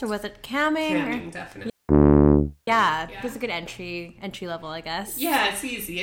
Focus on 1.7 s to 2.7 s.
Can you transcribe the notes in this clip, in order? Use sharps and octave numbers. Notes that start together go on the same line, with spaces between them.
D2